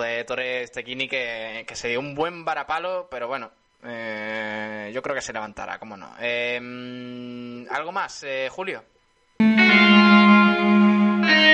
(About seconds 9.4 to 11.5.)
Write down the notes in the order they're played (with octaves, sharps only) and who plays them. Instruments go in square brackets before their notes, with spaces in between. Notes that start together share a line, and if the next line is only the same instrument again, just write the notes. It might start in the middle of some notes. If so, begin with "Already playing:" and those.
Already playing: [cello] A3
[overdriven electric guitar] F#4
[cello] G#3 [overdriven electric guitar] F4
[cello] G#3
[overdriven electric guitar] E4
D#4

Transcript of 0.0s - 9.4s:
de Torres Tequini que, que se dio un buen varapalo, pero bueno, eh, yo creo que se levantará, cómo no. Eh, ¿Algo más, eh, Julio?